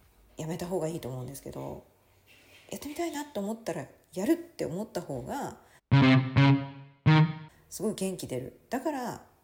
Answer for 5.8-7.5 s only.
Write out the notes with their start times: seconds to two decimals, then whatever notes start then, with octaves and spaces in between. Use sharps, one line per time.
5.92 C#3
6.02 C3
6.37 C#3
7.07 D#3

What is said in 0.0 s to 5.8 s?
やめた方がいいと思うんですけどやってみたいなと思ったらやるって思った方が